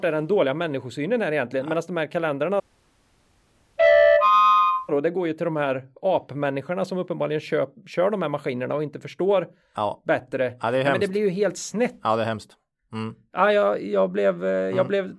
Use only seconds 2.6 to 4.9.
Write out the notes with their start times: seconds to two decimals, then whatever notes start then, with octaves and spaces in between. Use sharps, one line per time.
3.79 D5 E5
4.21 C6 D#6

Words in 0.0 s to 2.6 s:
är den dåliga människosynen här egentligen? Medan de här kalendrarna